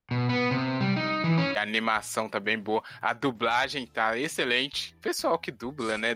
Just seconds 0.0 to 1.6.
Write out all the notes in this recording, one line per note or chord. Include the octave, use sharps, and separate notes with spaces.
B2
B3
C3
G3
D#4
E3
C#4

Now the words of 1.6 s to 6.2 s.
A animação tá bem boa. A dublagem tá excelente. O pessoal que dubla, né?